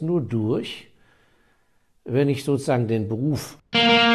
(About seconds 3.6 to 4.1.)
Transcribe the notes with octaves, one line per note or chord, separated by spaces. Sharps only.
A#3
A#3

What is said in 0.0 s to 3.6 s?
nur durch, wenn ich sozusagen den Beruf